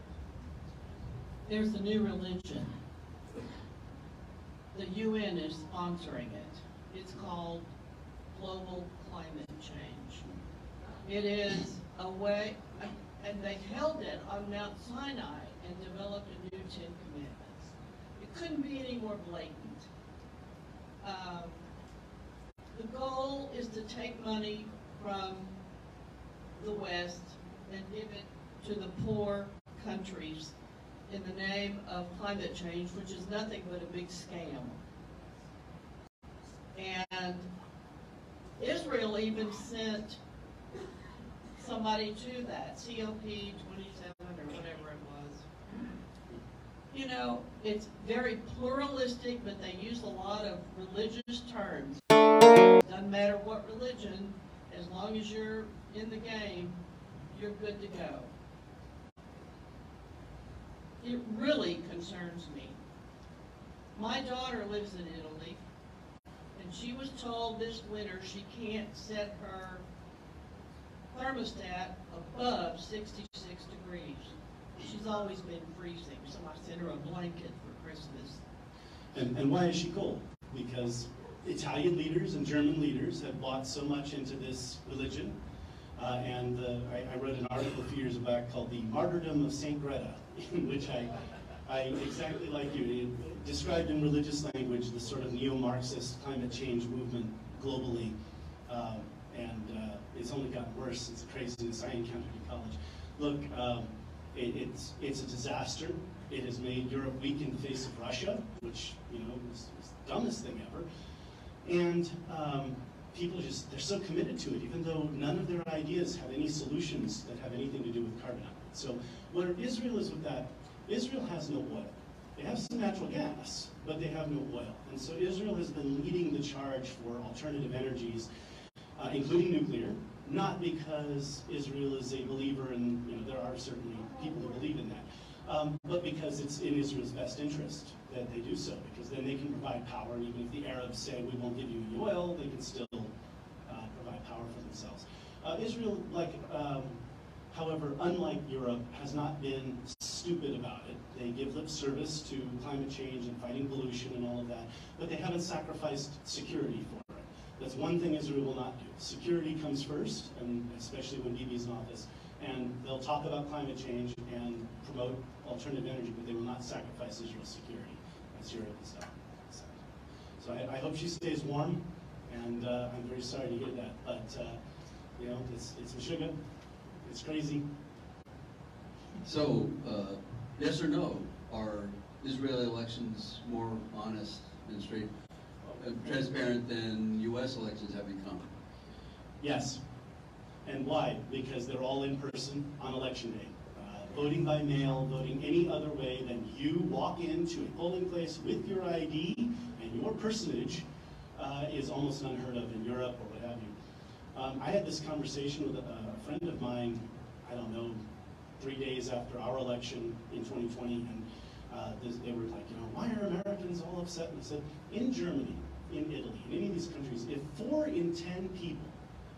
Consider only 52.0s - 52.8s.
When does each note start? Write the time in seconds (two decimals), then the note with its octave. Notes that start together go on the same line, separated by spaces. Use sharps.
52.10 A3 D4 A4
52.41 A#3 A#4
52.56 F#3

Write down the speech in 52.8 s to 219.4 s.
Doesn't matter what religion, as long as you're in the game, you're good to go. It really concerns me. My daughter lives in Italy, and she was told this winter she can't set her thermostat above 66 degrees. She's always been freezing, so I sent her a blanket for Christmas. And, and why is she cold? Because Italian leaders and German leaders have bought so much into this religion. Uh, and uh, I, I wrote an article a few years back called The Martyrdom of St. Greta, in which I, I exactly like you, described in religious language the sort of neo-Marxist climate change movement globally. Um, and uh, it's only gotten worse since the craziness I encountered in college. Look, um, it, it's, it's a disaster. It has made Europe weak in the face of Russia, which, you know, is, is the dumbest thing ever. And um, people just, they're so committed to it, even though none of their ideas have any solutions that have anything to do with carbon output. So where Israel is with that, Israel has no oil. They have some natural gas, but they have no oil. And so Israel has been leading the charge for alternative energies, uh, including nuclear, not because Israel is a believer in, you know, there are certainly people who believe in that, um, but because it's in Israel's best interest that they do so, because then they can provide power, and even if the Arabs say we won't give you any oil, they can still uh, provide power for themselves. Uh, Israel, like, um, however, unlike Europe, has not been stupid about it. They give lip service to climate change and fighting pollution and all of that, but they haven't sacrificed security for it. That's one thing Israel will not do. Security comes first, and especially when Bibi is in office. And they'll talk about climate change and promote alternative energy, but they will not sacrifice Israel's security, as Europe has done. So I, I hope she stays warm, and uh, I'm very sorry to hear that. But uh, you know, it's it's Meshuggah, it's crazy. So, uh, yes or no, are Israeli elections more honest and straight, transparent than US elections have become? Yes. And why? Because they're all in person on election day. Uh, voting by mail, voting any other way than you walk into a polling place with your ID and your personage uh, is almost unheard of in Europe or what have you. Um, I had this conversation with a, a friend of mine, I don't know, three days after our election in 2020, and uh, they were like, you know, why are Americans all upset? And I said, in Germany, in Italy, in any of these countries, if four in 10 people